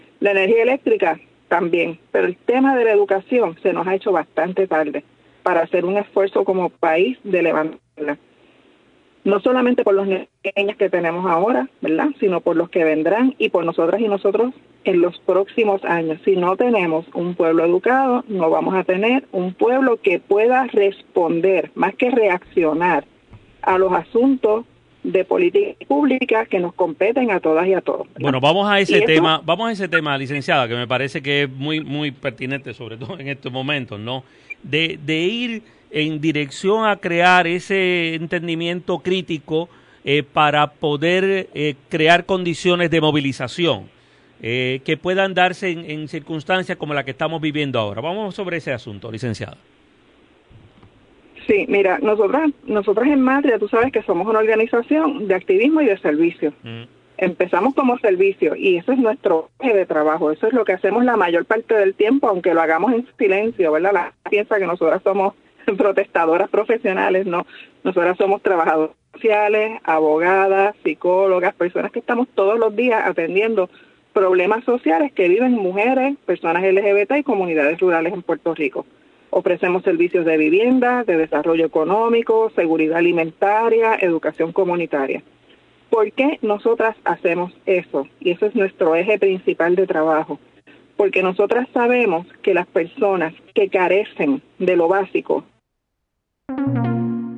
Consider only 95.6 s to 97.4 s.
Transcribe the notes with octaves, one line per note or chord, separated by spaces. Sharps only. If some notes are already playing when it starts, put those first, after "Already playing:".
C4
C#4
B2
A#3
F4